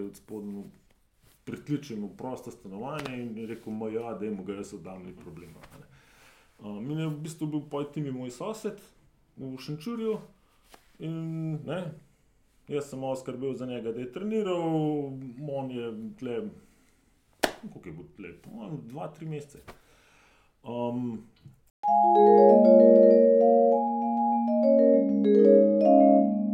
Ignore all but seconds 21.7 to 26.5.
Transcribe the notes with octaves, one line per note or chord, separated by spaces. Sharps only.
G#5
G#3 F5
F4
G#3 G#4
A#4
G#3 C#5
A#3 D#5
F4 C#5
F4 A#4
A#3 C#5
A#4
A#3 C#5
A#3
A#3 F5
A#3
A#3 G#5
A#3 G#5
A#3 F5
A#3 G#5
A#3
A#3 D#5
C#4 C#5
C#4 A#4
G#3
G#3
G#3 G#4
A#4
D#4
C#5
G#3
G#3
D#5
C#4 F5
G#3
A#3
A#3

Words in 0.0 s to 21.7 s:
od spodnjo pritličje, prosto stanovanje in je rekel, da jim ga jaz oddam, ni problema. a ne." Um, in je v bistvu bil pojti mi moj sosed v Šenčurju. In, ne, jaz sem malo skrbel za njega, da je treniral, on je tle, kako je bil tle, po mojem, dva, tri mesece. Um,